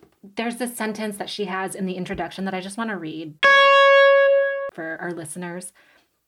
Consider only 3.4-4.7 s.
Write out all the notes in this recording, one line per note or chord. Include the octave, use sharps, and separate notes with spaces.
C#5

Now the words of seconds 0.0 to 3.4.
there's this sentence that she has in the introduction that I just want to read